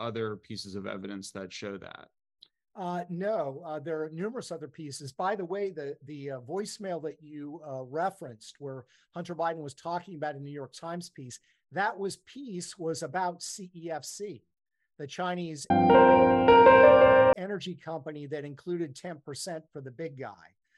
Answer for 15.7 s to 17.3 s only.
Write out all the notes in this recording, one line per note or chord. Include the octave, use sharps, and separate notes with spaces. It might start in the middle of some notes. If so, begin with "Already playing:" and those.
Already playing: G2 F3 C4 F5 G5
A#4
C5
A#4
C5
D5
C5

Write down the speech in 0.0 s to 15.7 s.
other pieces of evidence that show that? Uh, no, uh, there are numerous other pieces. By the way, the the uh, voicemail that you uh, referenced, where Hunter Biden was talking about a New York Times piece, that was piece was about CEFC, the Chinese